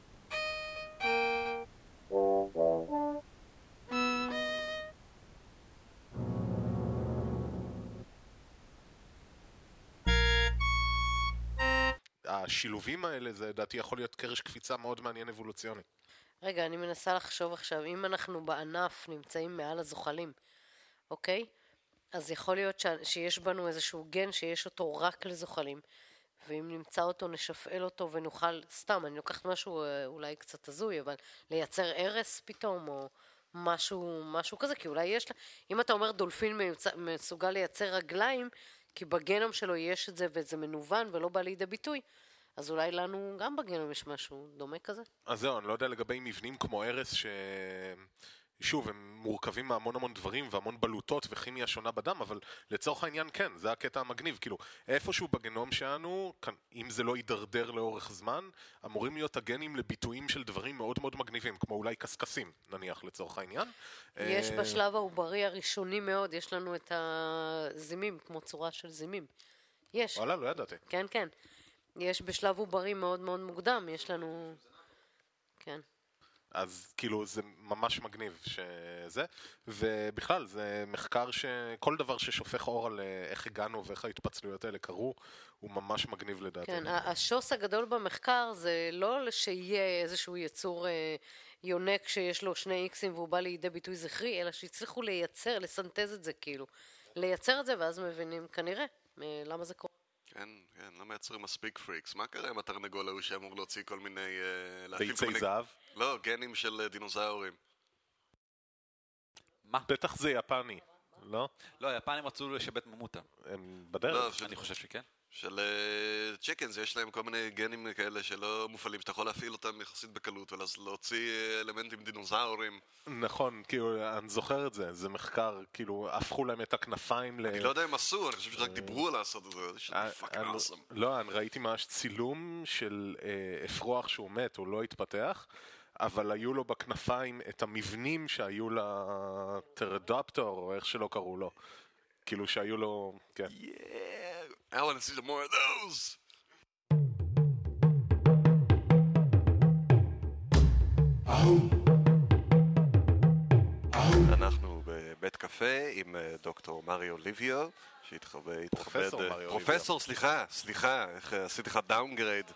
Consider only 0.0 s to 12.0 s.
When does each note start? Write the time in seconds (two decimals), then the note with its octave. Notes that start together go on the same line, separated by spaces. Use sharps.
0.31 D#5
1.00 A#3 G5
2.11 G2
2.55 E2
2.89 D4
3.90 B3 E6
4.32 D#5
6.14 A1 D#2 G#2 B2 F3 F#3
10.07 A#1 A#4 F5 G#6
10.60 C#6
11.59 C4 A#5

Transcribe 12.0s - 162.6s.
השילובים האלה, זה לדעתי יכול להיות קרש קפיצה מאוד מעניין אבולוציוני. רגע, אני מנסה לחשוב עכשיו, אם אנחנו בענף נמצאים מעל הזוחלים, אוקיי? אז יכול להיות ש... שיש בנו איזשהו גן שיש אותו רק לזוחלים, ואם נמצא אותו, נשפעל אותו ונוכל, סתם, אני לוקחת משהו אה, אולי קצת הזוי, אבל לייצר הרס פתאום, או משהו, משהו כזה, כי אולי יש לה... אם אתה אומר דולפין מיוצ... מסוגל לייצר רגליים, כי בגנום שלו יש את זה וזה מנוון ולא בא לידי ביטוי, אז אולי לנו גם בגנום יש משהו דומה כזה. אז זהו, אני לא יודע לגבי מבנים כמו ארס, ש... שוב, הם מורכבים מהמון המון דברים והמון בלוטות וכימיה שונה בדם, אבל לצורך העניין כן, זה הקטע המגניב. כאילו, איפשהו בגנום שלנו, אם זה לא יידרדר לאורך זמן, אמורים להיות הגנים לביטויים של דברים מאוד מאוד מגניבים, כמו אולי קשקשים, נניח, לצורך העניין. יש אה, בשלב העוברי הראשוני מאוד, יש לנו את הזימים, כמו צורה של זימים. יש, וואלה, לא ידעתי. כן, כן. יש בשלב עוברי מאוד מאוד מוקדם, יש לנו... כן. אז כאילו זה ממש מגניב שזה, ובכלל זה מחקר שכל דבר ששופך אור על אה, איך הגענו ואיך ההתפצלויות האלה קרו, הוא ממש מגניב לדעתי. כן, השוס הגדול במחקר זה לא שיהיה איזשהו יצור אה, יונק שיש לו שני איקסים והוא בא לידי ביטוי זכרי, אלא שהצליחו לייצר, לסנטז את זה כאילו. לייצר את זה ואז מבינים כנראה אה, למה זה קורה. כן, כן, לא מייצרים מספיק פריקס. מה קרה עם התרנגול ההוא שאמור להוציא כל מיני... אה, ביצי מיני- זהב, לא, גנים של אה, דינוזאורים. מה? בטח זה יפני. לא? לא, היפנים רצו לשבט ממוטה. הם בדרך. לא, אני חושב שכן. של chickens, יש להם כל מיני גנים כאלה שלא מופעלים, שאתה יכול להפעיל אותם יחסית בקלות, ואז להוציא אה, אלמנטים דינוזאורים. נכון, כאילו, אני זוכר את זה, זה מחקר, כאילו, הפכו להם את הכנפיים ל... אני לא יודע אם עשו, אני חושב שרק דיברו על לעשות את זה, זה אה, fucking אני- awesome. לא, אני ראיתי ממש צילום של אה, אפרוח שהוא מת, הוא לא התפתח, אבל היו לו בכנפיים את המבנים שהיו לטרדפטור, או איך שלא קראו לו. כאילו שהיו לו, כן. Yeah, I want to see some more of those. Oh. בבית קפה עם אה, דוקטור מריו ליביו, שהתכבד... פרופסור התכבד- מריו פרופסור, סליחה, סליחה, איך אה, עשיתי לך downgrade.